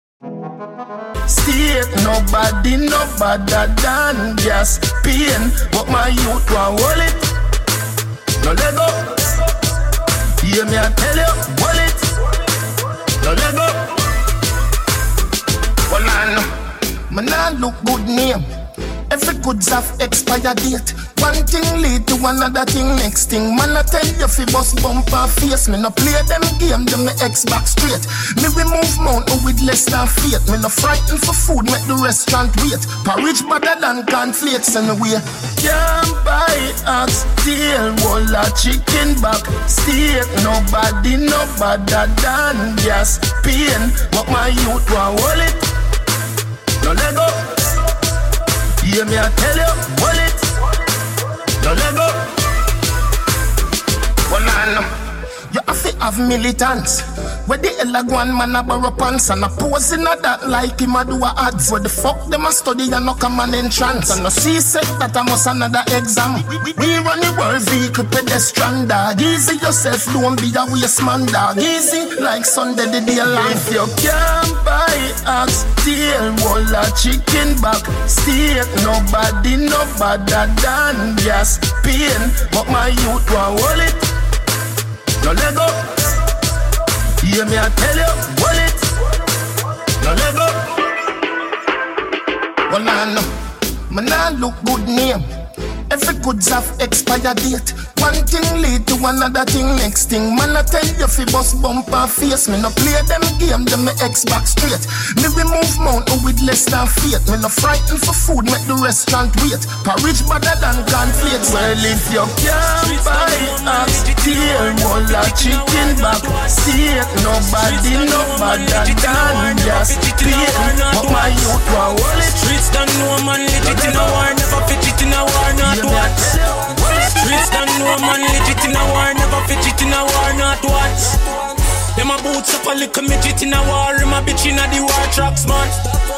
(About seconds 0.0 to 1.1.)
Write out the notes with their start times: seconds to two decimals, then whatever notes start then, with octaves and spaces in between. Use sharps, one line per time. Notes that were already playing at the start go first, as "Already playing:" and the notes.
0.22 C#3 E3 G#3 B3
0.41 D#3
0.59 G#3
0.78 B3
0.88 G#3
0.96 A3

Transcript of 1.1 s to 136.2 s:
Steak, nobody no better than gas. Pain, but my youth want hold it. No let go Hear me I tell you, hold it. No let go. Well, I know, man, I look good name. Every goods have expired date. One thing lead to another thing, next thing. Man, I tell you, fi bust bumper face. Me no play them game, them me X back straight. Me remove mountain with less than faith. Me no frightened for food, make the restaurant wait. Porridge better than cornflakes anyway. Can't buy ox tail, wall a chicken back steak. Nobody no better than gas pain. But my youth want hold it. No let go. Hear me, I tell you, it. No let go. I know. You have to have militants. Where the go man a borrow pants and a pose in a that like him a do a ads. Where the fuck them a study and no come an entrance. And no see set that I must another exam. We run the world vehicle pedestrian dog. Easy yourself, don't be a waste man dog. Easy like Sunday the day. If you can't buy ox tail, wall a chicken back steak. Nobody no better than gas pain. But my youth want hold it. No let go. Hear me, I tell you, it. No let go. Well, nah, no. Man, nah look good name. Every goods have expired date. One thing lead to another thing, next thing. Man, I tell you, fi bust bumper face. Me no play them game, them me X back straight. Me remove mountain with less than faith. Me no frightened for food, make the restaurant wait. Porridge better than cornflakes. Well, if you can't buy ox tail, a chicken back steak. Nobody no better than just pain. But my youth want hold it. Streets don't know man legit in a war, never fit it in a war, not what. Streets don't know man legit in a war, never fit it in a war, not what. Them a boots up a little midget in a war, him a bitch in a the war tracks, man.